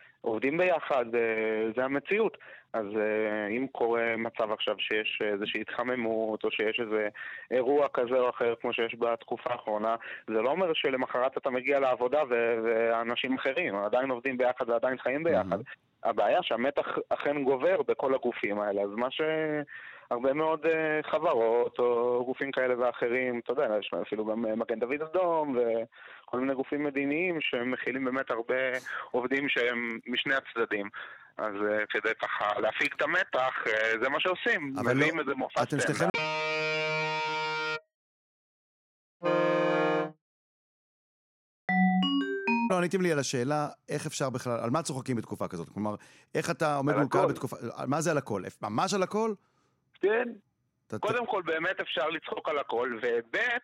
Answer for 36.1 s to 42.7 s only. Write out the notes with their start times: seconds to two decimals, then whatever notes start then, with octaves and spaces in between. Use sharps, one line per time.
36.15 A#4 D#5
39.24 D#3 F3
41.69 F#3
42.03 C#4
42.21 G4
42.47 A#3